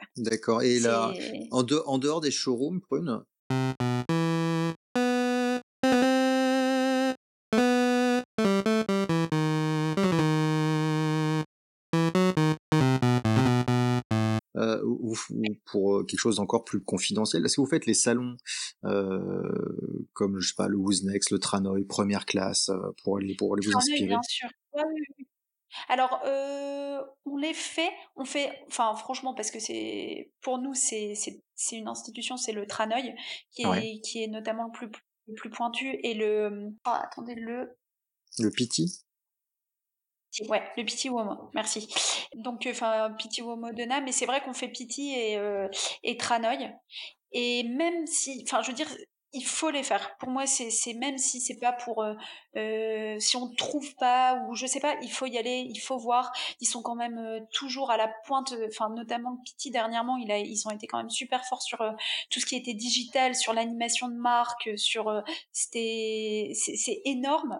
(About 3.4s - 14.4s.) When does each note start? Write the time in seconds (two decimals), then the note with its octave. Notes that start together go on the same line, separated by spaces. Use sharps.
3.50 C3
3.80 B2
4.09 E3
4.96 B3
5.83 C4
5.92 B3
6.02 C4
7.53 A3
7.58 B3
8.38 A3
8.45 G3
8.66 A3
8.89 G3
9.09 E3
9.32 D#3
9.97 G3
10.03 F#3
10.12 E3
10.19 D#3
11.93 E3
12.15 F#3
12.37 D#3
12.72 D#3
12.81 C3
13.02 B2
13.24 A2
13.36 C3
13.46 B2
13.68 B2
14.11 A2